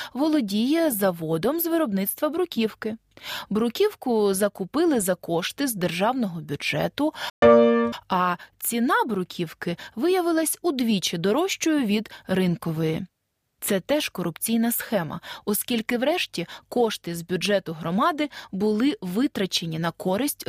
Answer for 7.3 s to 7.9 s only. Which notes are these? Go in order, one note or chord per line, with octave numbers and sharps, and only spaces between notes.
A#3 D5